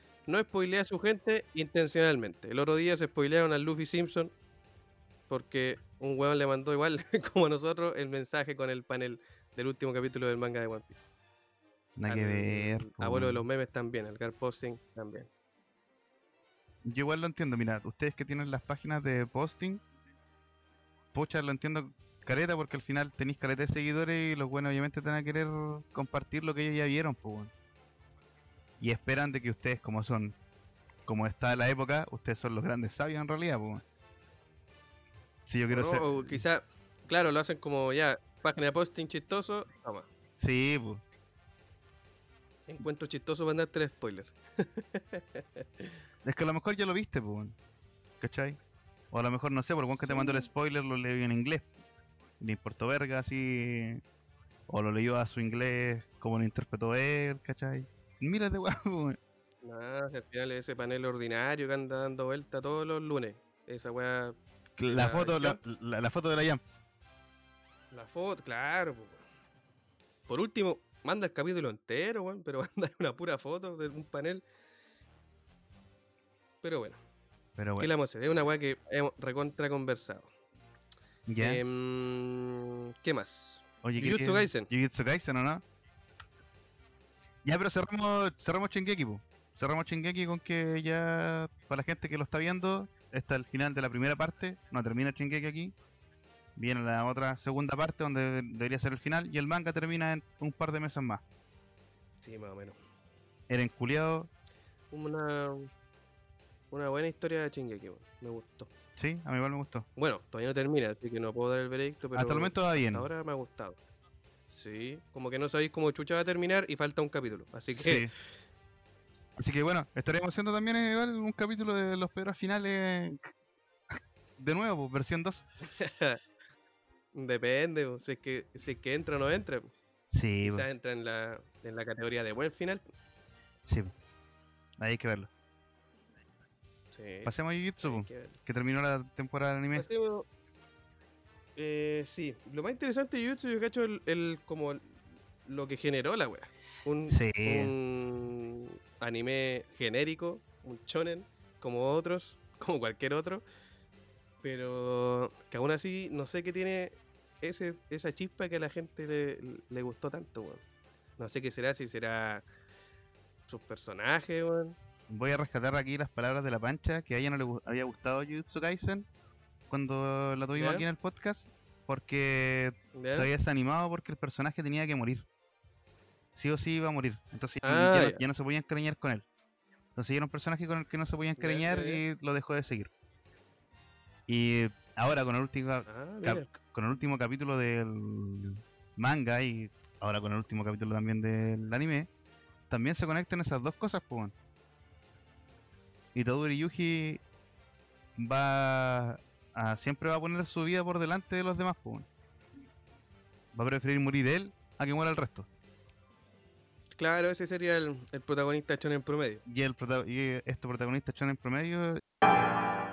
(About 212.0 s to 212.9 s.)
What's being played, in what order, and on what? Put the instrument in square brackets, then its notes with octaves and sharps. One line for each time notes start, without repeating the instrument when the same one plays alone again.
[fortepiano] A#1 G2 A4 G5 G#5 D6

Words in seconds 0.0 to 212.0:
no spoilea a su gente intencionalmente. El otro día se spoilearon a Luffy Simpson porque un weón le mandó igual como nosotros el mensaje con el panel del último capítulo del manga de One Piece. Nada que ver. Abuelo de los memes también, al car posting también. Yo igual lo entiendo, mira, ustedes que tienen las páginas de posting, pucha, lo entiendo careta porque al final tenéis caleta de seguidores y los buenos obviamente te van a querer compartir lo que ellos ya vieron, pues. Y esperan de que ustedes, como son, como está la época, ustedes son los grandes sabios en realidad, pues. Si yo quiero No, ser... o quizá, claro, lo hacen como ya, página de posting chistoso, toma. Sí, pues. Encuentro chistoso mandarte el spoiler. Es que a lo mejor ya lo viste, pues. ¿Cachai? O a lo mejor, no sé, por el te mandó el spoiler lo leyó en inglés. Le importó verga, así. O lo leyó a su inglés, como lo interpretó él, ¿cachai? Mira de weón. Nada, al final es ese panel ordinario que anda dando vuelta todos los lunes. Esa weá, La La foto, la, la- la foto de la Jump. la foto, claro. po. Por último, manda el capítulo entero, weón, pero manda una pura foto de un panel. Pero bueno, Pero ¿qué bueno, le vamos a hacer? Es una weá que hemos recontra conversado. ya. Em, ¿Qué más? Oye, ¿qué Jujutsu? Kaisen. Jujutsu Kaisen, ¿o no? Ya, pero cerramos, cerramos Shingeki, po. Cerramos Shingeki con que ya, para la gente que lo está viendo, está el final de la primera parte. No termina Shingeki aquí. Viene la otra segunda parte donde debería ser el final. Y el manga termina en un par de meses más. Sí, más o menos. Era enculiado. Una, una buena historia de Shingeki, weón. Me gustó. Sí, a mí igual me gustó. Bueno, todavía no termina, así que no puedo dar el veredicto, pero Hasta el momento va bien. hasta ahora me ha gustado. Sí, como que no sabéis cómo chucha va a terminar y falta un capítulo. Así que Sí. Así que bueno, estaremos haciendo también eh, igual un capítulo de los peores finales. De nuevo, pues, versión 2. depende, po, si es que, si es que entra o no entra. Sí, Quizás pues, entra en la, en la categoría de buen final. sí. pues. Ahí hay que verlo. Sí, Pasemos a Jujutsu, pues, que que terminó la temporada de anime. Pasemos- eh, sí, lo más interesante de Jujutsu, yo cacho el, el- como el- lo que generó la wea. Un, Sí. un anime genérico, un shonen, como otros, como cualquier otro, pero que aún así no sé qué tiene ese, esa chispa que a la gente le, le gustó tanto, weón. No sé qué será, si será sus personajes, weón. Voy a rescatar aquí las palabras de la pancha, que a ella no le había gustado Jujutsu Kaisen cuando la tuvimos ¿Ya? aquí en el podcast, porque ¿ya? se había desanimado porque el personaje tenía que morir. Sí o sí iba a morir. Entonces Ah, ya, no, ya. ya no se podía encariñar con él. Entonces era un personaje con el que no se podía encariñar y lo dejó de seguir. Y ahora con el último Ah, con el último capítulo del manga y ahora con el último capítulo también del anime, también se conectan esas dos cosas, pues. weón. Y Tadori Yuji va a, siempre va a poner su vida por delante de los demás, pues. Va a preferir morir él a que muera el resto. Claro, ese sería el, el protagonista shonen en promedio. Y el prota- y este protagonista en promedio